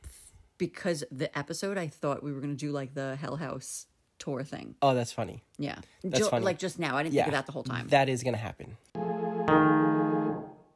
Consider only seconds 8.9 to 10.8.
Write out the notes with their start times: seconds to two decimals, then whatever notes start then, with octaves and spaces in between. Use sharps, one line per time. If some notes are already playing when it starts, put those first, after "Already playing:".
8.95 F3 A3 G#4
9.48 D#3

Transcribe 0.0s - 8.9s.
because the episode i thought we were gonna do like the hell house tour thing Oh, that's funny. yeah That's Jo- funny. like just now i didn't Yeah. think of that the whole time That is going to happen.